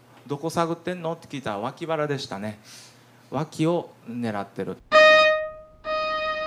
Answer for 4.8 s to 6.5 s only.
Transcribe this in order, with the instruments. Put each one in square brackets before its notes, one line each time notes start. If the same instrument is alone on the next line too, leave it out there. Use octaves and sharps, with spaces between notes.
[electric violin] D#5
D#5